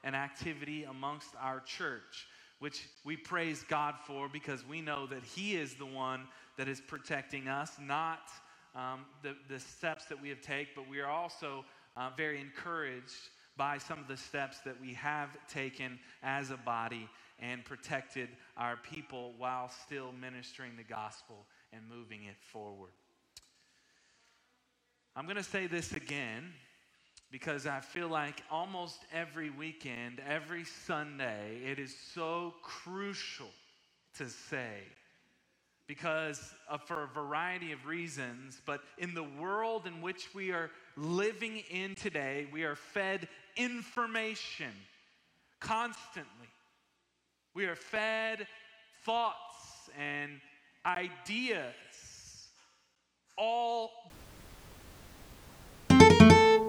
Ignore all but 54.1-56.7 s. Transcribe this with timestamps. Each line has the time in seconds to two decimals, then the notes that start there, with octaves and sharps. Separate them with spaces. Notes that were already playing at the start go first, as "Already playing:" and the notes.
55.90 C4
56.00 A4
56.10 A#4
56.20 A3
56.30 A4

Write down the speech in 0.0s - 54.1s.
an activity amongst our church, which we praise God for because we know that He is the one that is protecting us, not um, the, the steps that we have taken, but we are also uh, very encouraged by some of the steps that we have taken as a body and protected our people while still ministering the gospel and moving it forward. I'm going to say this again because I feel like almost every weekend, every Sunday, it is so crucial to say because of, for a variety of reasons, but in the world in which we are living in today, we are fed information constantly. We are fed thoughts and ideas all